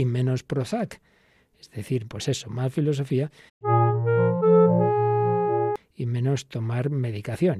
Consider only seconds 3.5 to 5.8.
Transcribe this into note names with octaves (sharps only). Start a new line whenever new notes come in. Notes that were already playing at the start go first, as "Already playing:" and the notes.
A#2 G#4
A#2
A#4
F3
F3 A4
A#2
G#4
A#2
F3
A#2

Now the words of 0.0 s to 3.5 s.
menos Prozac. Es decir, pues eso, más filosofía